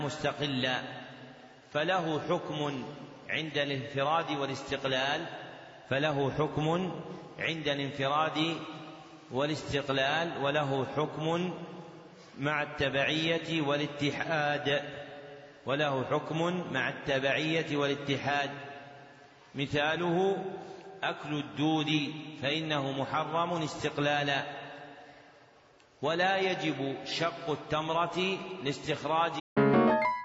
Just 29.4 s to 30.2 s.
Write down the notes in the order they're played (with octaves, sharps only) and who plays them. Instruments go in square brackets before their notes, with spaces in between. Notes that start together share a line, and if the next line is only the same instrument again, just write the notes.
[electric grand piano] C#3 G#3 A3
A3 A#3 D#4 F#4 C#5
D#5 A5 G#6
B5 C7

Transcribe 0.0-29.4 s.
مستقلا فله حكم عند الانفراد والاستقلال فله حكم عند الانفراد والاستقلال وله حكم مع التبعية والاتحاد وله حكم مع التبعية والاتحاد. مثاله أكل الدود فإنه محرم استقلالا. ولا يجب شق التمرة لاستخراج